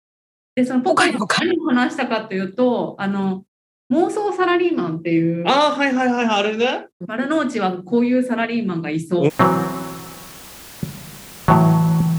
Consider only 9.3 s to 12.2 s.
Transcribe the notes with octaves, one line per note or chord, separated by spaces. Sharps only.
E3 F#3 C4
A2 E3 F#3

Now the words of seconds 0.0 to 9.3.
で、そのポカリのポカ何を話したかというと、あの、妄想サラリーマンっていう、ああ、はいはいはい、あれね。丸の内はこういうサラリーマンがいそう。